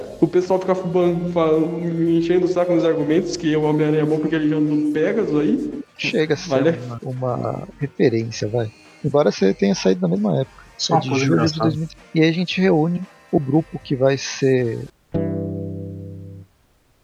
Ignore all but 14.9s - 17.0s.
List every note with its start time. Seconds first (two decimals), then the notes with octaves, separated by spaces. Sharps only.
15.14 G2 E3